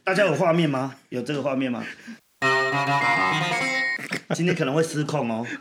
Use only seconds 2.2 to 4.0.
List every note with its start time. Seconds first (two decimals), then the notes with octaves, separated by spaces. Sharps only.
2.42 C3 A#6
2.72 C#3
2.87 C#3
3.01 A#2 C7
3.16 F#2
3.31 D#3
3.41 F3
3.51 A#3 C#7
3.60 C4 C7
3.75 A#6